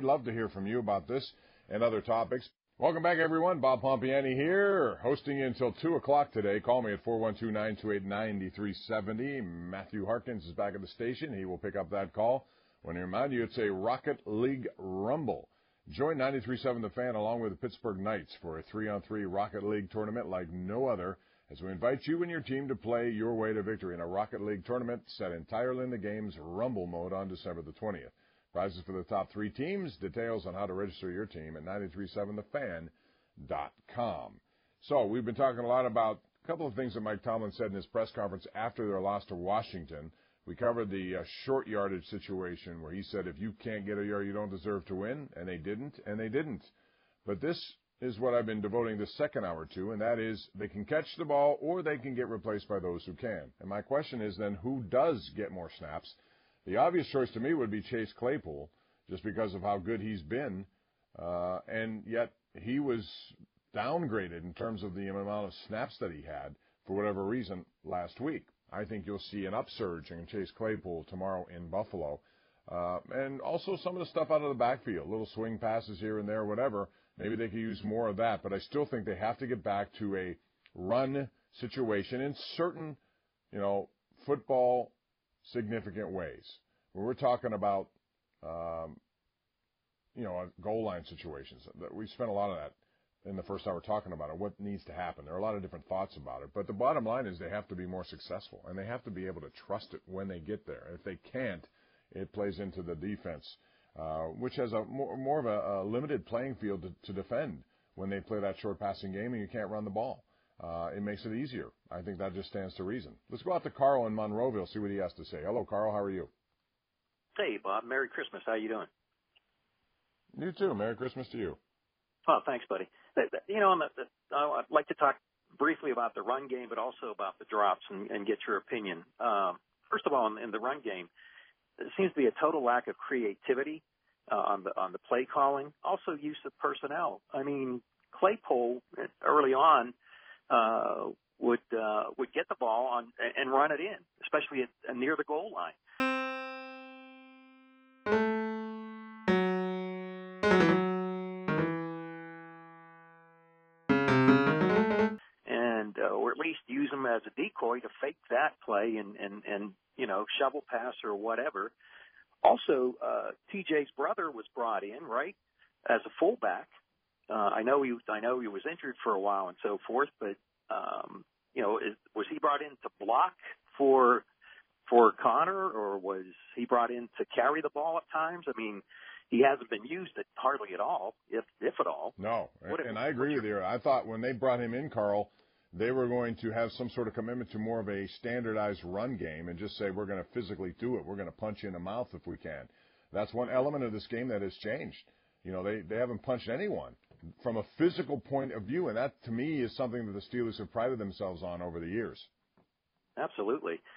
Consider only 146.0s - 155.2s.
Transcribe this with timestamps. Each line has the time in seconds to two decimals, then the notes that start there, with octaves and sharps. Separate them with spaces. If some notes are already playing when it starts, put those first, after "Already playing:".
Already playing: C4
148.06 G#3
148.12 A3
149.28 F#3
150.43 G#3
150.51 F#3
150.60 E3
150.69 F#3
151.48 D#3
151.58 E3
153.89 C#3
154.08 C3
154.28 C#3
154.47 D#3
154.61 F#3
154.69 G#3
154.76 A3
154.90 G#3
154.99 A3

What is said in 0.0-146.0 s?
Love to hear from you about this and other topics. Welcome back, everyone. Bob Pompeani here, hosting you until 2 o'clock today. Call me at 412-928-9370. Matthew Harkins is back at the station. He will pick up that call. When I remind you, it's a Rocket League Rumble. Join 93.7 The Fan along with the Pittsburgh Knights for a three-on-three Rocket League tournament like no other as we invite you and your team to play your way to victory in a Rocket League tournament set entirely in the game's Rumble mode on December the 20th. Prizes for the top three teams. Details on how to register your team at 937thefan.com. So we've been talking a lot about a couple of things that Mike Tomlin said in his press conference after their loss to Washington. We covered the uh, short yardage situation where he said if you can't get a yard, you don't deserve to win, and they didn't, and they didn't. But this is what I've been devoting the second hour to, and that is they can catch the ball or they can get replaced by those who can. And my question is then who does get more snaps? The obvious choice to me would be Chase Claypool, just because of how good he's been, uh, and yet he was downgraded in terms of the amount of snaps that he had for whatever reason last week. I think you'll see an upsurge in Chase Claypool tomorrow in Buffalo. Uh, and also some of the stuff out of the backfield, little swing passes here and there, whatever. Maybe they could use more of that, but I still think they have to get back to a run situation in certain, you know, football significant ways. When we're talking about, um, you know, goal line situations, we spent a lot of that in the first hour talking about it, what needs to happen. There are a lot of different thoughts about it, but the bottom line is they have to be more successful and they have to be able to trust it when they get there. If they can't, it plays into the defense, uh, which has a more, more of a, a limited playing field to, to, defend when they play that short passing game and you can't run the ball. Uh, it makes it easier. I think that just stands to reason. Let's go out to Carl in Monroeville, see what he has to say. Hello, Carl. How are you? Hey, Bob. Merry Christmas. How you doing? You too. Merry Christmas to you. Oh, thanks, buddy. You know, I'd like to talk briefly about the run game, but also about the drops and, and get your opinion. Um, first of all, in, in the run game, there seems to be a total lack of creativity uh, on the on the play calling. Also, use of personnel. I mean, Claypool early on uh, would uh, would get the ball on and run it in, especially at, near the goal line,